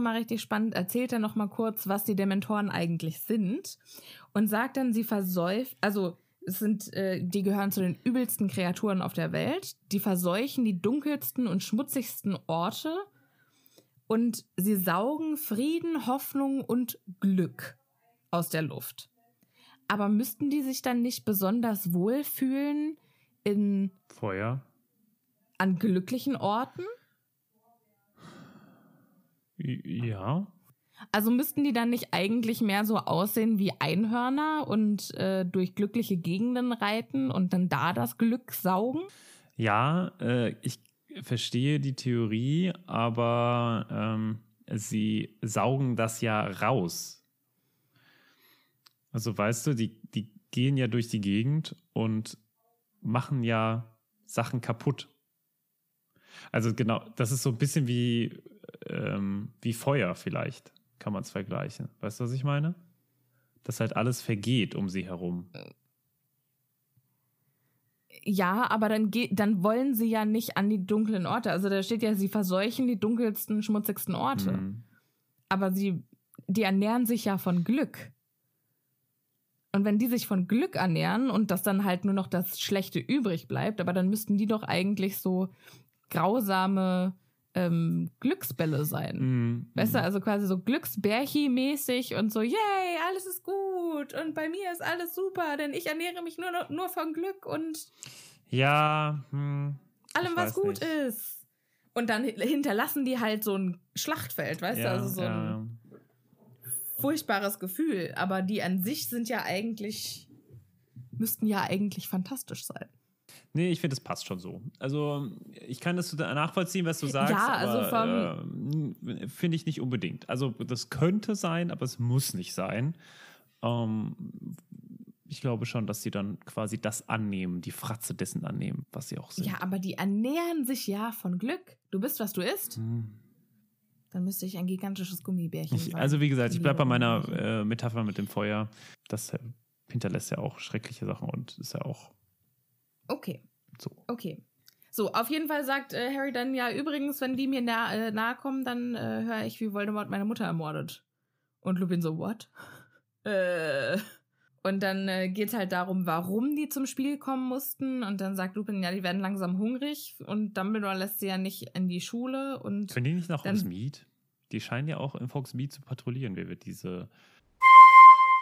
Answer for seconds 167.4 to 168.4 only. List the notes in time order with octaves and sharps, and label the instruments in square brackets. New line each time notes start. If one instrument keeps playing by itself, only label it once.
[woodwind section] C6